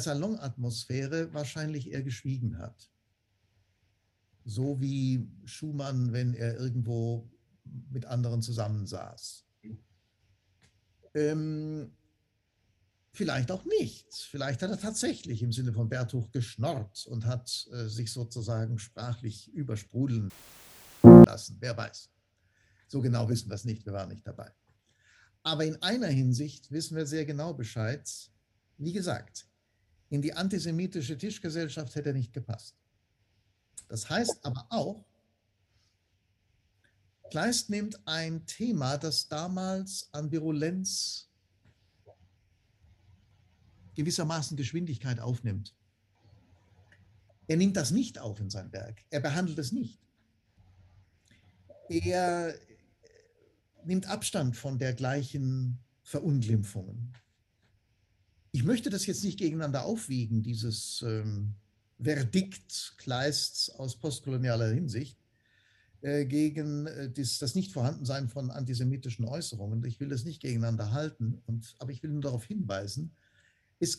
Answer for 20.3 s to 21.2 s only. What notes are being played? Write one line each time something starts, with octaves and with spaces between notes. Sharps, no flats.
A#2 F3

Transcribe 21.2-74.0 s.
lassen. Wer weiß. So genau wissen wir es nicht, wir waren nicht dabei. Aber in einer Hinsicht wissen wir sehr genau Bescheid, wie gesagt, in die antisemitische Tischgesellschaft hätte er nicht gepasst. Das heißt aber auch, Kleist nimmt ein Thema, das damals an Virulenz gewissermaßen Geschwindigkeit aufnimmt. Er nimmt das nicht auf in sein Werk. Er behandelt es nicht. Er nimmt Abstand von dergleichen Verunglimpfungen. Ich möchte das jetzt nicht gegeneinander aufwiegen, dieses ähm, Verdikt Kleists aus postkolonialer Hinsicht äh, gegen äh, dies, das Nichtvorhandensein von antisemitischen Äußerungen. Ich will das nicht gegeneinander halten, und, aber ich will nur darauf hinweisen, es